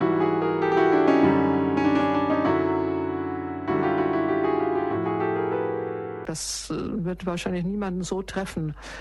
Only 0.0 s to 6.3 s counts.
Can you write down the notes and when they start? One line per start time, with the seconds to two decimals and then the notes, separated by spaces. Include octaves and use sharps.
0.01 G#2 E3 G3 E4 F#4
0.20 F#4 G#4
0.41 G#4 A#4
0.62 G4 A4
0.72 G4
0.77 E4 F#4
0.92 D4 E4
1.07 C#4 D#4
1.23 F#2 D3 G3
1.77 C#4
1.85 D4
1.95 D4
1.99 C#4
2.14 D4
2.30 C#4 D#4
2.45 F#2 D3 F#3 E4 F#4
3.68 F#2 D3 G3 E4 F#4
3.83 F4 G4
3.98 E4 F#4
4.13 E4 F#4
4.28 F4 G4
4.44 F#4 G#4
4.59 F4 G4
4.75 F4 G4
4.90 A2 F3 E4 F#4
5.06 F#4 G#4
5.20 G4 A4
5.35 G#4 A#4
5.51 A4 B4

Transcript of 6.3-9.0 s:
Das äh, wird wahrscheinlich niemanden so treffen.